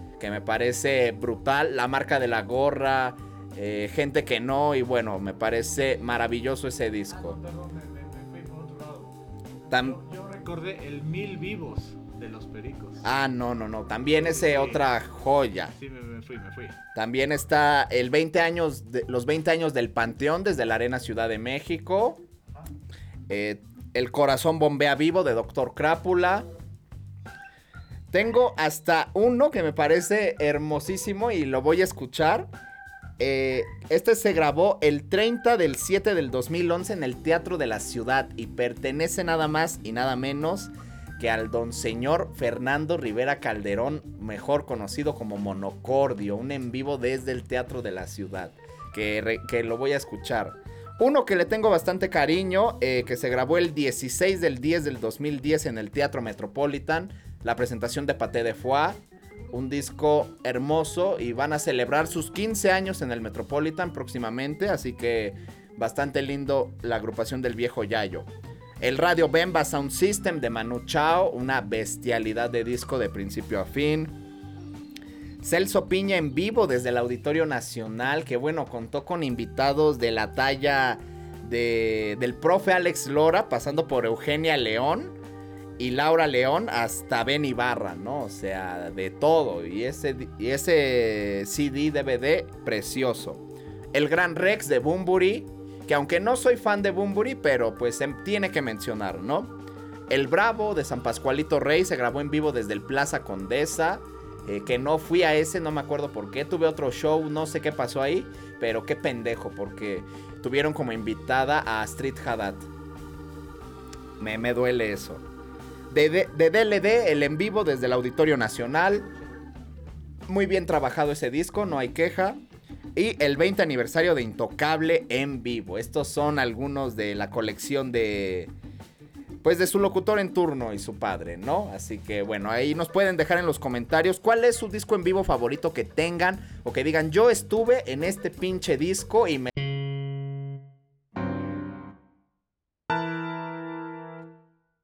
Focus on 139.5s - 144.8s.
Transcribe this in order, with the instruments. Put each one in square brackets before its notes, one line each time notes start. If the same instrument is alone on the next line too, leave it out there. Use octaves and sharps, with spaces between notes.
[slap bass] C#3
[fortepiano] C#2 F#3 C4 [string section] G2
[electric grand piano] E3 E4 A#4 A5 F#6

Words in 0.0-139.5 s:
que me parece brutal, la marca de la gorra, eh, gente que no, y bueno, me parece maravilloso ese disco. Perdón, me, me- me fui por otro lado. Tam- Yo, yo recordé el Mil Vivos de los Pericos. Ah, no, no, no. También ese otra joya. Sí, me, fui, me fui. También está el 20 años de- los 20 años del Panteón desde la Arena Ciudad de México. Eh, el Corazón Bombea Vivo de Doctor Crápula. Tengo hasta uno que me parece hermosísimo y lo voy a escuchar. Eh, este se grabó el 30 del 7 del 2011 en el Teatro de la Ciudad y pertenece nada más y nada menos que al don señor Fernando Rivera Calderón, mejor conocido como Monocordio, un en vivo desde el Teatro de la Ciudad, que, que lo voy a escuchar. Uno que le tengo bastante cariño, eh, que se grabó el 16 del 10 del 2010 en el Teatro Metropolitan, la presentación de Paté de Foix, un disco hermoso y van a celebrar sus 15 años en el Metropolitan próximamente, así que bastante lindo la agrupación del viejo Yayo. El Radio Bemba Sound System de Manu Chao, una bestialidad de disco de principio a fin. Celso Piña en vivo desde el Auditorio Nacional, que bueno, contó con invitados de la talla de- del profe Alex Lora, pasando por Eugenia León y Laura León hasta Ben Ibarra, ¿no? O sea, de todo. Y ese, y ese CD DVD precioso. El Gran Rex de Bumburi, que aunque no soy fan de Bumburi, pero pues em- tiene que mencionar, ¿no? El Bravo de San Pascualito Rey se grabó en vivo desde el Plaza Condesa. eh, que no fui a ese, no me acuerdo por qué. Tuve otro show, no sé qué pasó ahí. Pero qué pendejo, porque tuvieron como invitada a Astrid Haddad. Me, me duele eso. De, de- DLD, el en vivo desde el Auditorio Nacional. Muy bien trabajado ese disco, no hay queja. Y el 20 aniversario de Intocable en vivo. Estos son algunos de la colección de, pues de su locutor en turno y su padre, ¿no? Así que bueno, ahí nos pueden dejar en los comentarios cuál es su disco en vivo favorito que tengan o que digan, yo estuve en este pinche disco y me